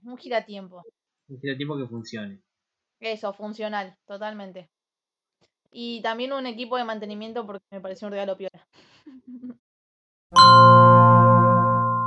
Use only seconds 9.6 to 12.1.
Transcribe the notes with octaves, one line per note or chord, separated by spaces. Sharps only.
A#2 F3 C6 F6